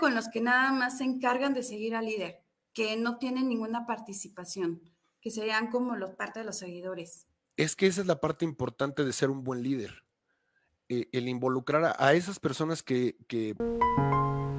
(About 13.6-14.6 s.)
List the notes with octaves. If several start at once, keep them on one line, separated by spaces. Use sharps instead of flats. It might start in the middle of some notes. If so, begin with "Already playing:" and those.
Already playing: A#3
B5
C#3
C6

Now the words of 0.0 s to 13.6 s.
con los que nada más se encargan de seguir al líder, que no tienen ninguna participación, que serían como los parte de los seguidores? Es que esa es la parte importante de ser un buen líder. Eh, el involucrar a, esas personas que, que,